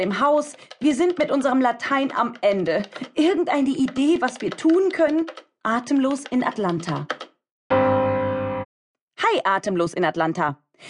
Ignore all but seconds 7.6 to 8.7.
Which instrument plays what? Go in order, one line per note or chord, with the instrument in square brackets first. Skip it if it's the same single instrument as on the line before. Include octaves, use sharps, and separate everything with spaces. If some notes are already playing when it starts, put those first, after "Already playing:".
[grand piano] G#1 G2 G3 [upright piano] C4